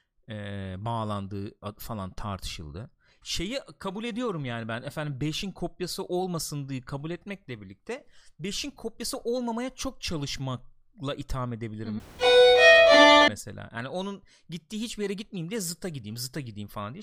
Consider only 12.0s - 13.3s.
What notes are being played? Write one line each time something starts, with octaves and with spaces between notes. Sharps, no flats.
B4 F#5
D#5 E5
D4 D5